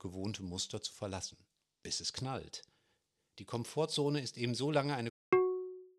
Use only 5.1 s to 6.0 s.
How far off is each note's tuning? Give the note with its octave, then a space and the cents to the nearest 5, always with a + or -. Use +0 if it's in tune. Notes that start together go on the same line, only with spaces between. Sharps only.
F#4 -5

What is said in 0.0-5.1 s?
gewohnte Muster zu verlassen, bis es knallt. Die Komfortzone ist eben so lange eine